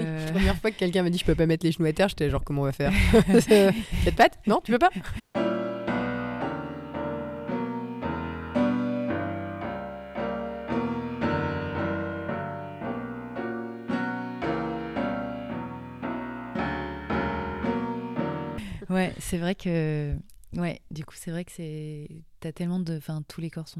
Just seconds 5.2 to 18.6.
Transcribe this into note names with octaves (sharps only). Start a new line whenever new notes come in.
A#2 G3 C#4 E4
B1 B2 G3 B3
E2 D3 A#3 C#4 G4
E1 E2 D3 A#3 D4
B2 F#3 A#3
E1 E2 C#3
B2 G3 B3 D4
G1 G2 E3 G3
C#2 C#3 G3
C#2 C#3 G3 A#3
E2 B2 A#3
F#1 E2 D3 F#3
F#1 F#2 E3 G3
G2 D3 F#3
B1 B2 A#3 C#4 G4
A#2 A#3 C#4 F#4
B2 F#3 C#4 F#4
C#2 C#3 E3 A#3
C#2 B2 G3 C#4
E2 B2 F#3 C#4
B1 B2 F#3 C#4 E4
D2 C#3 F#3
E1 D2 C#3 F#3
B2 F#3 A#3
E2 D3 F#3 A#3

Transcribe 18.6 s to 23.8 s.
Ouais, c'est vrai que ouais, du coup c'est vrai que c'est t'as tellement de, enfin tous les corps sont